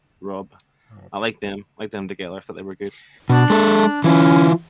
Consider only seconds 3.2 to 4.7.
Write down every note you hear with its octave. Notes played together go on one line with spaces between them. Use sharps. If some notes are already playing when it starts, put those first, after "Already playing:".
B2 D4
G#3 A4
E3 C#4 F4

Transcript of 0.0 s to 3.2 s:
Rob. Rob. I like them. I like them together. I thought they were good.